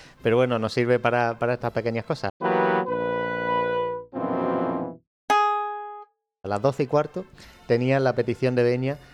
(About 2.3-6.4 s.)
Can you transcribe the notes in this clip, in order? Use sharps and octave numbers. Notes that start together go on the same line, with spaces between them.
E3 F#3 A#3 B3 G4 B4
A#1 B4
A#1 F#2 B2 E3 F3 C4
G#4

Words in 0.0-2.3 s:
pero bueno, nos sirve para, para estas pequeñas cosas.